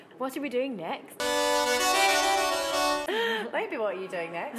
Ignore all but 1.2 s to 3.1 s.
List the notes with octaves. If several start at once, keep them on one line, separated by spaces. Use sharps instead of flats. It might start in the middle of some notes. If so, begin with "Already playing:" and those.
Already playing: B3 D4
B3 D4
D4 F#4
E4 G4
D4 F#4
E4 G4
D4 F#4
C#4 E4
D4 F#4